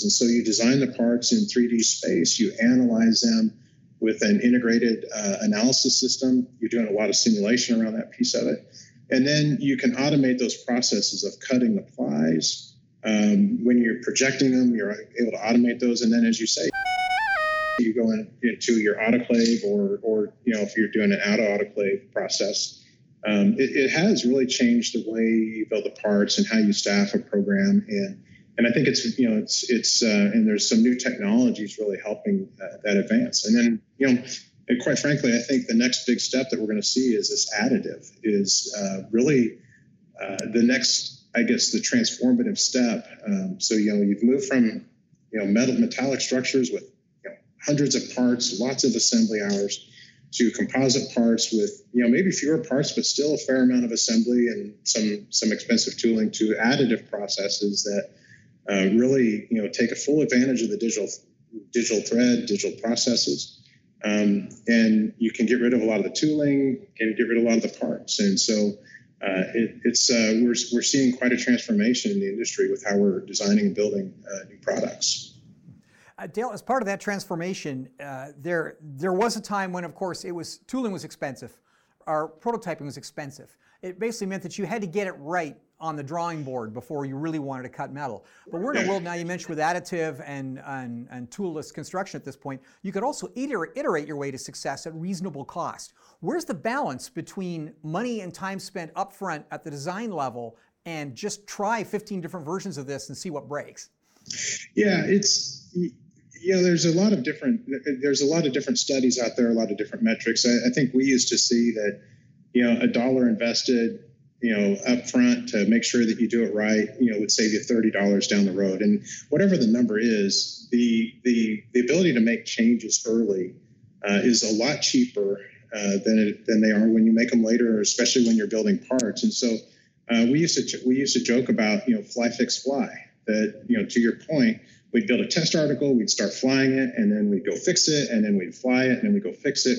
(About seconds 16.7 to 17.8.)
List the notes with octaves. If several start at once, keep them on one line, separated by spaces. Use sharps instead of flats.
G5
F#5
F#5
F#5
A5
G5
D#5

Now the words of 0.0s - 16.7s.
And so you design the parts in 3D space, you analyze them with an integrated uh, analysis system. You're doing a lot of simulation around that piece of it. And then you can automate those processes of cutting the plies, um, when you're projecting them, you're able to automate those, and then, as you say,